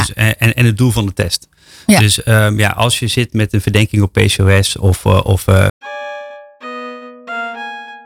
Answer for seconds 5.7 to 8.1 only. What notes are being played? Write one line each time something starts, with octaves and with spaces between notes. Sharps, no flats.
D5 G#5
B3 D#5
A#3 F5
G#5